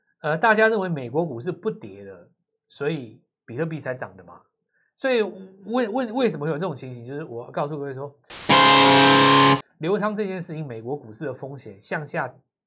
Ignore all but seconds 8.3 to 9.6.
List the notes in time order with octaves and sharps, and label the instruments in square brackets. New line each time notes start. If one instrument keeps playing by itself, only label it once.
[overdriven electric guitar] C#3 C5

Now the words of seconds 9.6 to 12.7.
流仓这件事情，美国股市的风险向下